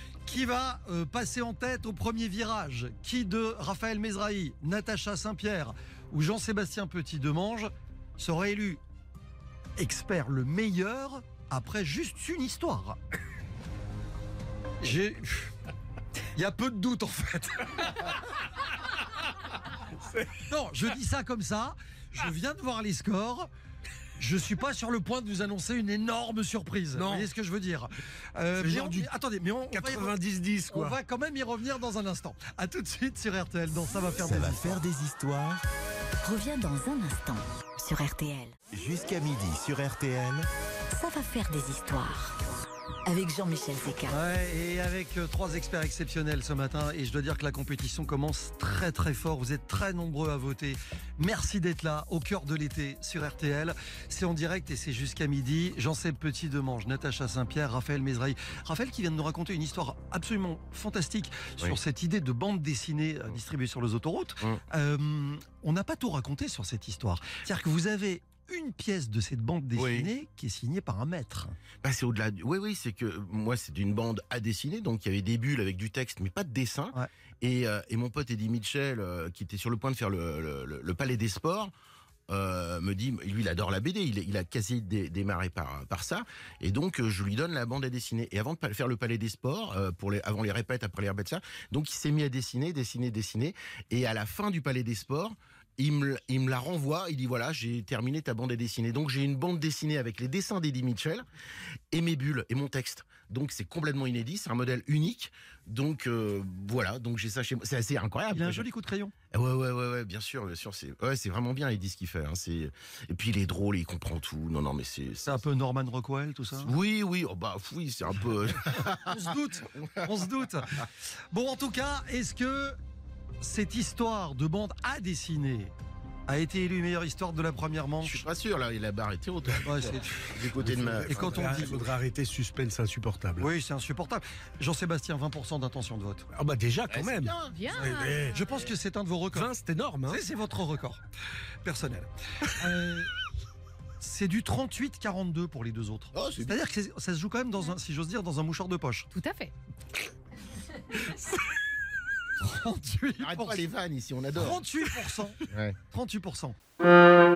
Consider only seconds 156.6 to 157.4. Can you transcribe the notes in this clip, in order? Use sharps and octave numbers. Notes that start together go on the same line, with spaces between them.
F3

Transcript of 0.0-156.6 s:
Qui va euh, passer en tête au premier virage? Qui de Raphaël Mezrahi, Natacha Saint-Pierre ou Jean-Sébastien Petit-Demange sera élu expert le meilleur après juste une histoire? J'ai. Il y a peu de doute en fait. Non, je dis ça comme ça. Je viens de voir les scores. Je suis pas sur le point de vous annoncer une énorme surprise. Non. Vous voyez ce que je veux dire? Euh, mais genre on- du Attendez, mais on, on va y re- 90-10 on quoi. va quand même y revenir dans un instant. À tout de suite sur RTL. Dans ça va faire Ça des va histoires. faire des histoires Revient dans un instant sur RTL. jusqu'à midi sur RTL. Ça va faire des histoires. Avec Jean-Michel Zeka. Ouais, et avec euh, trois experts exceptionnels ce matin, et je dois dire que la compétition commence très très fort. Vous êtes très nombreux à voter. Merci d'être là, au cœur de l'été sur RTL. C'est en direct et c'est jusqu'à midi. Jean-Seb Petit Demange, Natacha Saint-Pierre, Raphaël Mezrahi. Raphaël qui vient de nous raconter une histoire absolument fantastique sur Oui. cette idée de bande dessinée euh, distribuée sur les autoroutes. Mm. Euh, on n'a pas tout raconté sur cette histoire. C'est-à-dire que vous avez une pièce de cette bande dessinée qui est signée par un maître. Bah, c'est au-delà du... Oui, oui, c'est que moi, c'est d'une bande à dessiner, donc il y avait des bulles avec du texte, mais pas de dessin. Ouais. Et, euh, et mon pote Eddie Mitchell, euh, qui était sur le point de faire le, le- le- le Palais des Sports, euh, me dit, lui, il adore la BD, il, il a quasi dé- démarré par, par ça, et donc euh, je lui donne la bande à dessiner. Et avant de faire le Palais des Sports, euh, pour les, avant les répètes, après les répètes, ça, donc il s'est mis à dessiner, dessiner, dessiner, et à la fin du Palais des Sports, il me, il me la renvoie, il dit voilà, j'ai terminé ta bande à dessiner. Donc j'ai une bande dessinée avec les dessins d'Eddie Mitchell et mes bulles et mon texte. Donc c'est complètement inédit, c'est un modèle unique. Donc euh, voilà, donc j'ai ça chez moi. C'est assez incroyable. Il a un joli coup de crayon. Ouais ouais ouais ouais, bien sûr, bien sûr, c'est ouais, vraiment bien Eddie ce qu'il fait. Hein, c'est et puis il est drôle, il comprend tout. Non non mais c'est C'est un peu Norman Rockwell, tout ça. oui oui, oh, bah oui, c'est un peu. On se doute, on se doute. Bon, en tout cas, est-ce que cette histoire de bande à dessiner a été élue meilleure histoire de la première Je suis manche pas sûr là, la barre était haute. Ouais, du côté de ma. Et quand on dit- Il faudrait arrêter suspense insupportable. Oui, c'est insupportable. Jean-Sébastien, 20% d'intention de vote. Ah bah déjà quand Ouais, c'est même. bien. Bien. Eh, Je pense que c'est un de vos records. 20 c'est énorme. Hein C'est- votre record personnel. Euh, c'est du 38-42 pour les deux autres. Oh, c'est C'est-à-dire que ça se joue quand même dans un, si j'ose dire, dans un mouchoir de poche. Tout à fait. 38%. Arrête pas les vannes ici, on adore. 38%. Ouais. 38%.